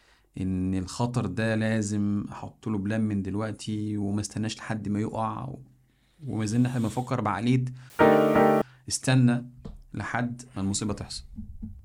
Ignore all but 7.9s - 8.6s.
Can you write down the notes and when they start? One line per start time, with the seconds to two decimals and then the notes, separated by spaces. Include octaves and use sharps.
7.99 D3 A3 D#4 G4 A#4
8.35 D3 A3 D#4 G4 A#4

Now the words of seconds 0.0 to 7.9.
إن الخطر ده لازم أحط له بلان من دلوقتي وما استناش لحد ما يقع وما زلنا إحنا بنفكر بعقليه